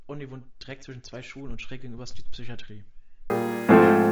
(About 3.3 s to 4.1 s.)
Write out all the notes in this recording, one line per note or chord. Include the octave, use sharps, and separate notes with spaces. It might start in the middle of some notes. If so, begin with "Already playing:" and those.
Already playing: A#2 G3 A#3 G#4
G#2 F3 A3 C4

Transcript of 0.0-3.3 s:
Und ihr wohnt direkt zwischen zwei Schulen und schräg gegenüber ist die Psychiatrie.